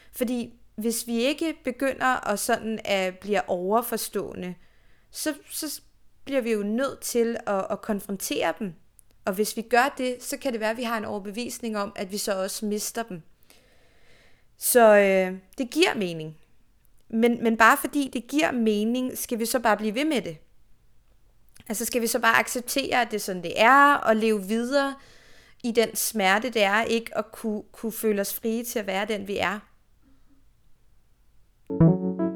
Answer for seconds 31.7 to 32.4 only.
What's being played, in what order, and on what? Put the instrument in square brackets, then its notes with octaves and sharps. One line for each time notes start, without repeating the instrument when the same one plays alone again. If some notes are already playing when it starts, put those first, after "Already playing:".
Already playing: [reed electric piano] F#3 C#4 E4 A4
[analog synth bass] E3
[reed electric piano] F#3
E4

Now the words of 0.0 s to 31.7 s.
Fordi hvis vi ikke begynder at sådan at blive overforstående, så, så bliver vi jo nødt til at, at konfrontere dem. Og hvis vi gør det, så kan det være, at vi har en overbevisning om, at vi så også mister dem. Så øh, det giver mening. Men, men bare fordi det giver mening, skal vi så bare blive ved med det. Altså skal vi så bare acceptere, at det er sådan, det er, og leve videre i den smerte, det er ikke at kunne, kunne føle os frie til at være den, vi er.